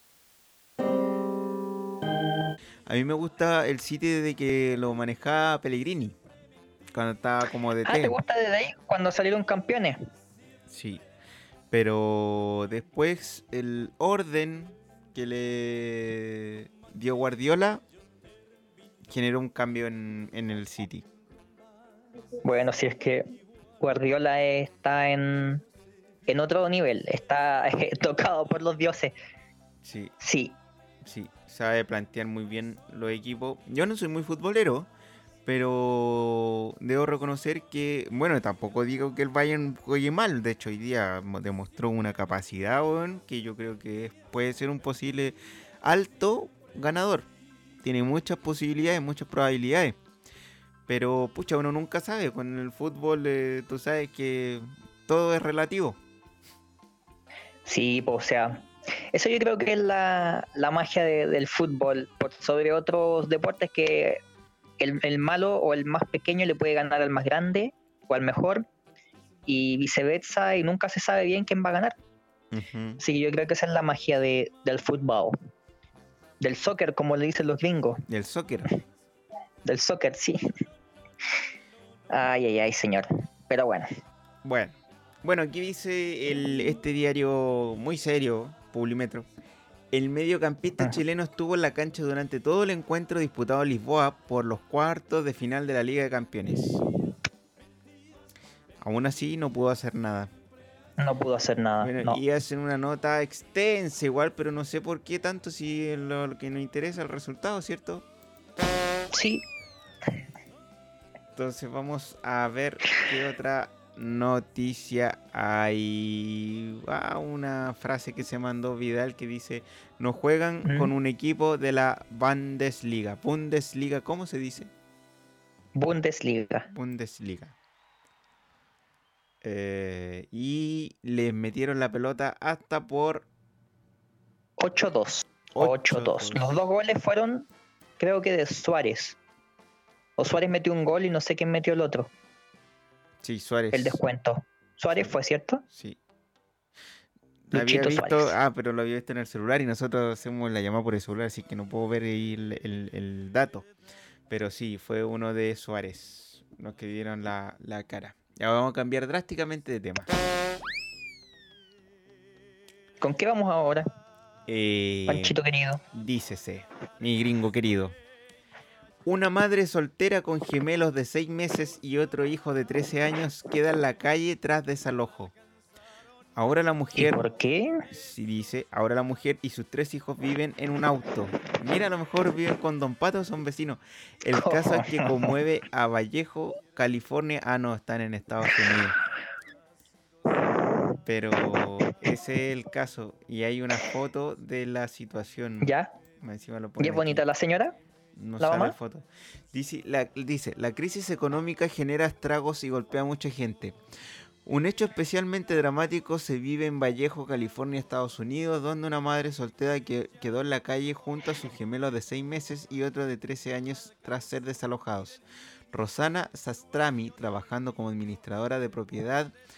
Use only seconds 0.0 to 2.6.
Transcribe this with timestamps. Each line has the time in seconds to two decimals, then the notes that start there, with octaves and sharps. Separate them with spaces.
0.79 G3 G#3 C4
2.02 D#3 G#3 G5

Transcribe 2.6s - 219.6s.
A mí me gusta el City desde que lo manejaba Pellegrini. Cuando estaba como de Ah, ¿te gusta desde ahí cuando salieron campeones? Sí. Pero después el orden que le dio Guardiola generó un cambio en, en el City. Bueno, si es que Guardiola está en, en otro nivel, está tocado por los dioses. Sí, Sí, sí. Sabe plantear muy bien los equipos. Yo no soy muy futbolero, pero debo reconocer que, bueno, tampoco digo que el Bayern juegue mal. De hecho, hoy día mo- demostró una capacidad, que yo creo que puede ser un posible alto ganador. Tiene muchas posibilidades, muchas probabilidades. Pero, pucha, uno nunca sabe. Con el fútbol, eh, tú sabes que todo es relativo. sí, o sea, eso yo creo que es la, la magia de- del fútbol sobre otros deportes que el, el malo o el más pequeño le puede ganar al más grande o al mejor y viceversa y nunca se sabe bien quién va a ganar. Ujú. Así que yo creo que esa es la magia de, del fútbol. Del soccer, como le dicen los gringos. Y el soccer. Del soccer, sí. Ay, ay, ay, señor. Pero bueno. Bueno, bueno, aquí dice el, este diario muy serio, Publimetro. El mediocampista Ajá. chileno estuvo en la cancha durante todo el encuentro disputado en Lisboa por los cuartos de final de la Liga de Campeones. Aún así no pudo hacer nada. No pudo hacer nada. Bueno, no. y hacen una nota extensa igual, pero no sé por qué tanto si es lo, lo que nos interesa el resultado, ¿cierto? Sí, Entonces vamos a ver qué otra noticia hay ah, una frase que se mandó Vidal que dice, no juegan con un equipo de la Bundesliga. Bundesliga, ¿cómo se dice? Bundesliga. Bundesliga. Eh, y les metieron la pelota hasta por 8-2. 8-2. 8-2. Los dos goles fueron, creo que de Suárez. O Suárez metió un gol y no sé quién metió el otro. Sí, Suárez. El descuento. Suárez fue, ¿cierto? Sí. Lo había visto, Suárez. ah, pero lo había visto en el celular y nosotros hacemos la llamada por el celular, así que no puedo ver ahí el, el- el dato. Pero sí, fue uno de Suárez, los que dieron la, la cara. Ya vamos a cambiar drásticamente de tema. ¿Con qué vamos ahora, Eh, Panchito querido? Dícese, mi gringo querido. Una madre soltera con gemelos de 6 meses y otro hijo de 13 años queda en la calle tras desalojo. Ahora la ¿Y mujer por qué? Sí, dice, ahora la mujer y sus tres hijos viven en un auto. Mira, a lo mejor viven con Don Pato, son vecinos. El caso es que conmueve a Vallejo, California. Ah, no, están en Estados Unidos. Pero ese es el caso. Y hay una foto de la situación. ¿Ya? Más Encima lo ¿Y es bonita la señora? No ¿La sale foto. Dice la, dice, la crisis económica genera estragos y golpea a mucha gente. Un hecho especialmente dramático se vive en Vallejo, California, Estados Unidos, donde una madre soltera que quedó en la calle junto a sus gemelos de 6 meses y otro de 13 años tras ser desalojados. Rosana Sastrami, trabajando como administradora de propiedad